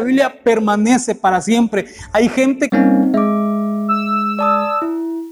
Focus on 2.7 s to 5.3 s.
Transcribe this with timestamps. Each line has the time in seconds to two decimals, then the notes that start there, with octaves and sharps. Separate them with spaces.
2.72 G3 A#3 C4 C#4 D#4
3.14 G#3 E5 D6
3.88 E6
4.39 D5 A5 D#6
4.82 E4